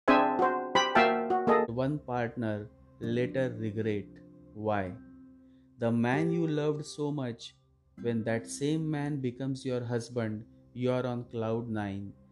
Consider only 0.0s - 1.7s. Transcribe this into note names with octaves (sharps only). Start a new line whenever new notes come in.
C4 D4 G#4 C5 E5 G#5
F#4 C5
G4 C5 B5
A#3 F#4 E5 F5 G5 A5
F#4
A#3 G#4 A4 D#5